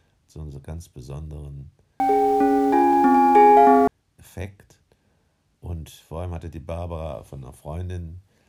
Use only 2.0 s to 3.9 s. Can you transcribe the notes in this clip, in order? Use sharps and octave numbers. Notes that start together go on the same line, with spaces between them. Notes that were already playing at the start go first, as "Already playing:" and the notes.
Already playing: C#4 G5
G#4
C#4
F4 G#5
G#5
C4
G#5
G#4 G#5
F5
C4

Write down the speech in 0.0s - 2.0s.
So einen ganz besonderen